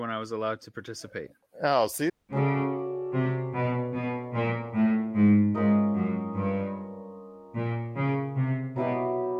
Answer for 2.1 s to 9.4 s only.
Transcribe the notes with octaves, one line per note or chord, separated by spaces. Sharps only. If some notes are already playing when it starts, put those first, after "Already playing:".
C#3 C#4 F#4 A4 D5
C3
B2
B2
A#2
A2
G#2
G#2 C#4 F4 A#4 D#5
F#2
G2
A#2
C#3
C3
B2 F#3 B3 E4 G4